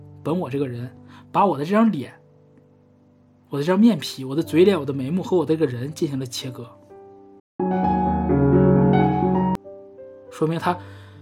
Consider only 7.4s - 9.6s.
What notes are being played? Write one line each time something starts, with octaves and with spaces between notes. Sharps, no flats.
F#3 G#5
F#5
D#2 G#5
D#2
C#3
F#3
D#2
F#5
D#3 G#5
F#3
A#5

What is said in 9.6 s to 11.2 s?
说明他